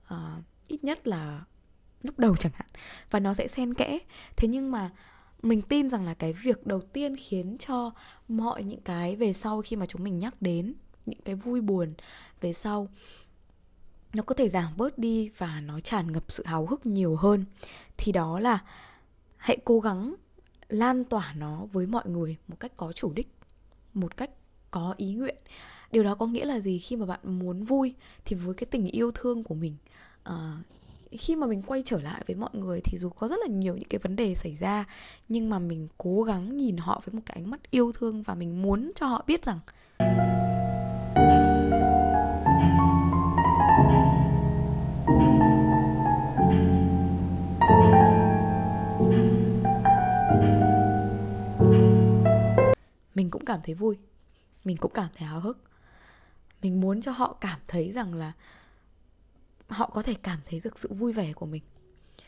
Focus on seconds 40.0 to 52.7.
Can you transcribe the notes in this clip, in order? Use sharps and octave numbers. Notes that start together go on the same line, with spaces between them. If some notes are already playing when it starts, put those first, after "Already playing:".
Already playing: A#2 F#3 A#3 E5
F5
D#2 D3 G3 A#3 F#5
F5
F#5
G#5
F2 C#3 E3 A5
C#6
C6
A#5
B5
G#5
A5
C#2 C3 E3 G#3 A#5
D2 C3 D#3 A#5
A5
A5
G#5
F2 C#3 F#3 A3 G5
A#5
G#2 F3 A3 A5
G5
G#5
A#2 F#3 A3
G5
G5
F#5
G#2 D#3 G3 A#3 F5
F#5
A2 F#3 A3
E5
C5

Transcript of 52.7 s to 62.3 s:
mình cũng cảm thấy vui. Mình cũng cảm thấy háo hức. Mình muốn cho họ cảm thấy rằng là họ có thể cảm thấy được sự vui vẻ của mình.